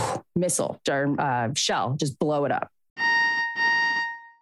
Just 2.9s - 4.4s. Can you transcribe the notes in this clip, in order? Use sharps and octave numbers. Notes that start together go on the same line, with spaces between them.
A#5
A#5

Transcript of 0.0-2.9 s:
missile or uh, shell, just blow it up.